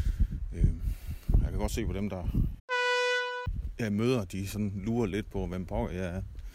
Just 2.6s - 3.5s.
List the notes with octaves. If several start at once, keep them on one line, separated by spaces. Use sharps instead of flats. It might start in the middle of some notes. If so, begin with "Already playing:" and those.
B4